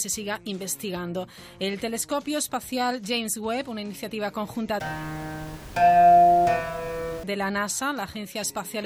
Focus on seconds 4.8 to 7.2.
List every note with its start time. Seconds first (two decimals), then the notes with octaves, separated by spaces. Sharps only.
4.81 D#3
5.76 F3
6.47 E3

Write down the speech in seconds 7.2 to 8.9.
de la NASA, la Agencia Espacial